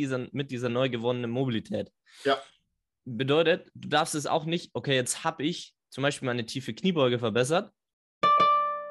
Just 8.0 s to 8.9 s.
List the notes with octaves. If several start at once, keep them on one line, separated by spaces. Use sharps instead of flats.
D5
D5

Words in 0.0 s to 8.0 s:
dieser, mit dieser neu gewonnenen Mobilität. Ja. Bedeutet, du darfst es auch nicht, okay, jetzt habe ich zum Beispiel meine tiefe Kniebeuge verbessert,